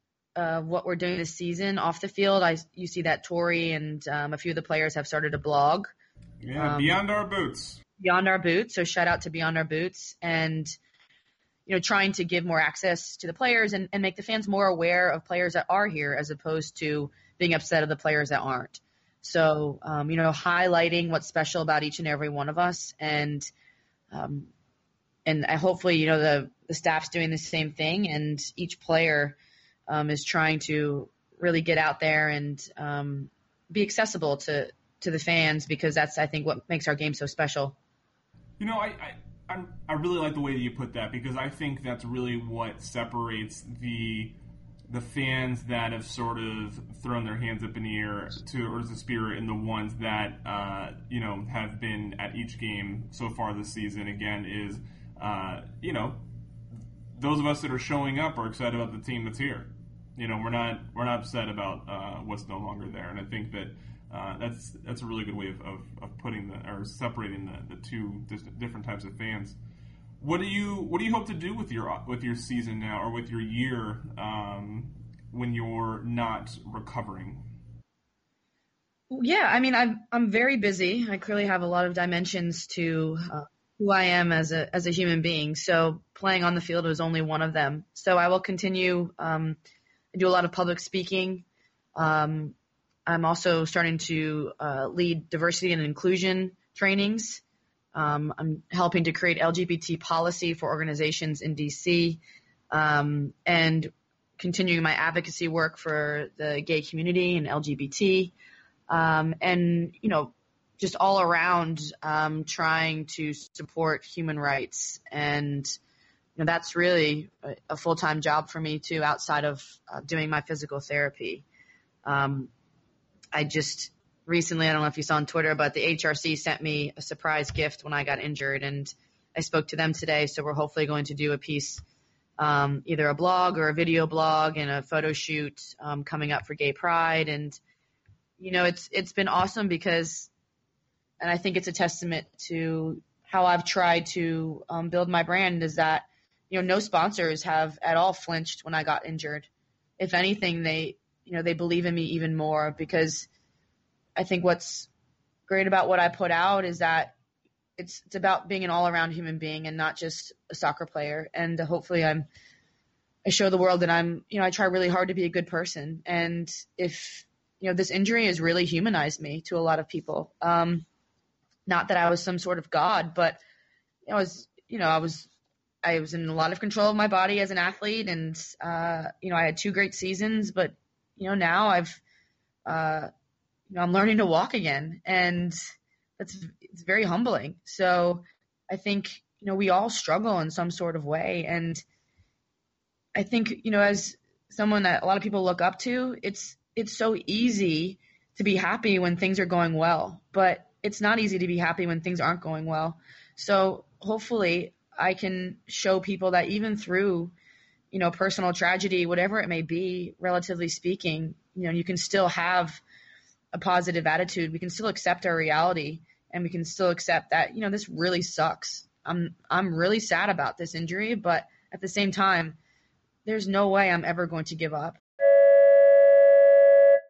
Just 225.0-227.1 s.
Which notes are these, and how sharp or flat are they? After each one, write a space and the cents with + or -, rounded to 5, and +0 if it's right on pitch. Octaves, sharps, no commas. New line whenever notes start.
C#5 +15 E5 +0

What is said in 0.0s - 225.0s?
uh, what we're doing this season off the field. I you see that Tori and um, a few of the players have started a blog. Yeah, beyond our boots. Beyond our boots. So shout out to Beyond Our Boots and you know trying to give more access to the players and, and make the fans more aware of players that are here as opposed to being upset of the players that aren't. So, um, you know, highlighting what's special about each and every one of us, and um, and hopefully, you know, the the staff's doing the same thing, and each player um, is trying to really get out there and um, be accessible to to the fans because that's I think what makes our game so special. You know, I, I I really like the way that you put that because I think that's really what separates the the fans that have sort of thrown their hands up in the air to Urza Spirit and the ones that uh, you know have been at each game so far this season again is uh, you know those of us that are showing up are excited about the team that's here. You know we're not we're not upset about uh, what's no longer there, and I think that. Uh, that's that's a really good way of, of, of putting the or separating the, the two different types of fans. What do you What do you hope to do with your with your season now, or with your year um, when you're not recovering? Yeah, I mean, I'm I'm very busy. I clearly have a lot of dimensions to uh, who I am as a as a human being. So playing on the field was only one of them. So I will continue. Um, I do a lot of public speaking. Um, I'm also starting to uh, lead diversity and inclusion trainings. Um, I'm helping to create LGBT policy for organizations in DC um, and continuing my advocacy work for the gay community and LGBT. Um, and, you know, just all around um, trying to support human rights. And, you know, that's really a, a full time job for me, too, outside of uh, doing my physical therapy. Um, I just recently, I don't know if you saw on Twitter, but the HRC sent me a surprise gift when I got injured, and I spoke to them today. So we're hopefully going to do a piece, um, either a blog or a video blog and a photo shoot um, coming up for Gay Pride, and you know, it's it's been awesome because, and I think it's a testament to how I've tried to um, build my brand. Is that you know, no sponsors have at all flinched when I got injured. If anything, they you know they believe in me even more because I think what's great about what I put out is that it's it's about being an all around human being and not just a soccer player. And hopefully, I'm I show the world that I'm you know I try really hard to be a good person. And if you know this injury has really humanized me to a lot of people. Um, not that I was some sort of god, but I was you know I was I was in a lot of control of my body as an athlete, and uh, you know I had two great seasons, but you know now I've uh, you know, I'm learning to walk again, and that's it's very humbling. So I think you know we all struggle in some sort of way, and I think you know as someone that a lot of people look up to, it's it's so easy to be happy when things are going well, but it's not easy to be happy when things aren't going well. So hopefully I can show people that even through you know personal tragedy, whatever it may be, relatively speaking, you know you can still have a positive attitude, we can still accept our reality and we can still accept that, you know, this really sucks. I'm I'm really sad about this injury, but at the same time, there's no way I'm ever going to give up.